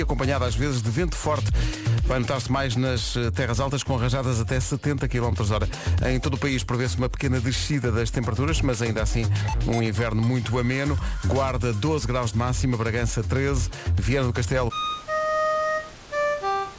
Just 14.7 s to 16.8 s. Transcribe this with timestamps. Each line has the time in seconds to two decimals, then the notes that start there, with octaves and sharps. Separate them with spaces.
14.71 D#6
15.08 D#5
16.12 D5
16.42 G4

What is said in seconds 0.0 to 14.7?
acompanhado às vezes de vento forte. Vai notar-se mais nas eh, terras altas com rajadas até 70 km hora. Em todo o país prevê-se uma pequena descida das temperaturas, mas ainda assim um inverno muito ameno. Guarda 12 graus de máxima, Bragança 13, Viana do Castelo,